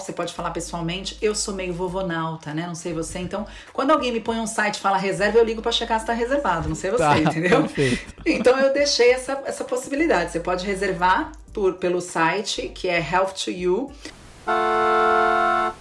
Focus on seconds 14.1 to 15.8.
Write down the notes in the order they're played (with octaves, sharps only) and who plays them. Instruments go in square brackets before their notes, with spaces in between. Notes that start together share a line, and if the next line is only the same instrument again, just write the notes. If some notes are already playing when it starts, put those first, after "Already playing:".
[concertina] A3 F4 A4 F5 F#5